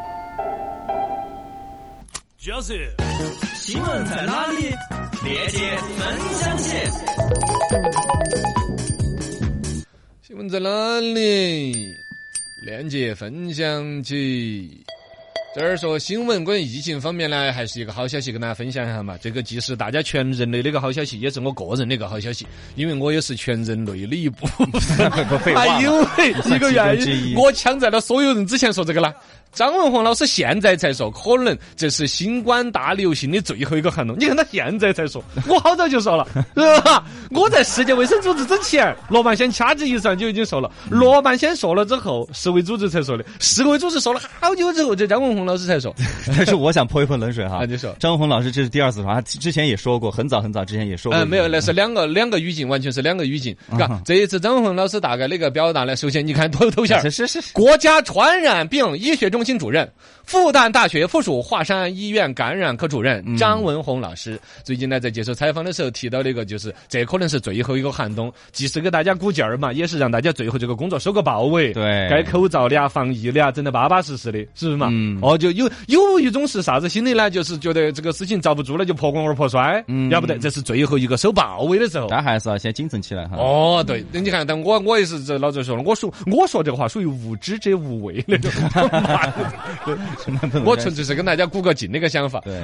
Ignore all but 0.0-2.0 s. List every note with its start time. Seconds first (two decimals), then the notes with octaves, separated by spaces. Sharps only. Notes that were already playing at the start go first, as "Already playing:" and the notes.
Already playing: F5 A5
0.38 E5 G5
0.89 E5 G5